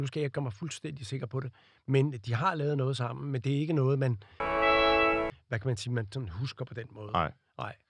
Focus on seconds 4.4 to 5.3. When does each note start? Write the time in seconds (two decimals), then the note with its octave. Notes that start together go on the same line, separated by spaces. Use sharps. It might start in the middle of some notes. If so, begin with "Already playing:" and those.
Already playing: A2 E3 A3 C#4 E4
4.61 E5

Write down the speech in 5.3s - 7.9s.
hvad kan man sige, man sådan husker på den måde. Nej. Nej.